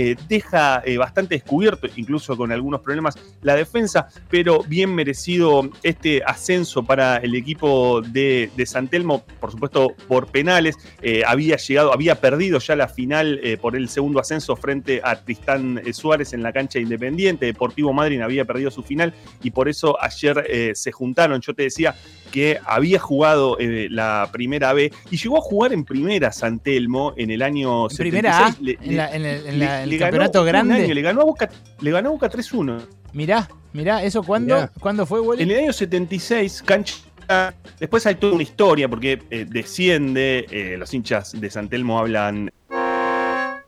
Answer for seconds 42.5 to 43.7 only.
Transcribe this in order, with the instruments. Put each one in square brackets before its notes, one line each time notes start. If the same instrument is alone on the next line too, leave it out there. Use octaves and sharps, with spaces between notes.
[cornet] C4 [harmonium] F4 A#4 [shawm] C#5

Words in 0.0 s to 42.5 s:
deja bastante descubierto, incluso con algunos problemas, la defensa, pero bien merecido este ascenso para el equipo de, de San Telmo. Por supuesto, por penales. Eh, había llegado, había perdido ya la final eh, por el segundo ascenso frente a Tristán eh, Suárez en la cancha Independiente. Deportivo Madrid había perdido su final y por eso ayer se juntaron. Yo te decía que había jugado la primera B y llegó a jugar en primera San Telmo en el año ¿En Primera A, en, el, campeonato grande. le ganó a Boca, le ganó a Boca 3-1. Mirá, mirá, ¿eso cuándo, ¿cuándo fue, En el año 76, cancha Después hay toda una historia porque eh, desciende, eh, los hinchas de San Telmo hablan